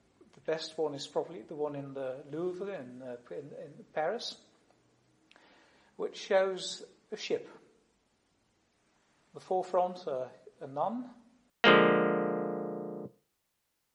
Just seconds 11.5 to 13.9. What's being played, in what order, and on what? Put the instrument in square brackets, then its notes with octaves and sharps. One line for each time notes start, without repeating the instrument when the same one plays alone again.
[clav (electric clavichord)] D3 F3 G#3 A#3